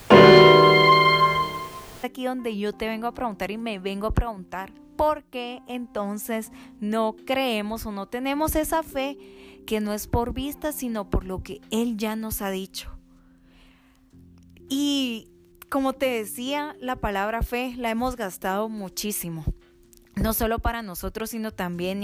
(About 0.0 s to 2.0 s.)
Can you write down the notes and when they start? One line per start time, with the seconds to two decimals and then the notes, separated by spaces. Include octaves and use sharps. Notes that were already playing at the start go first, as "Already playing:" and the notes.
0.10 D#3 G3 A3 F#4 B4 C6 F7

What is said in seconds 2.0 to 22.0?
aquí donde yo te vengo a preguntar y me vengo a preguntar, porque entonces no creemos o no tenemos esa fe que no es por vista, sino por lo que Él ya nos ha dicho. Y como te decía, la palabra fe la hemos gastado muchísimo. No solo para nosotros, sino también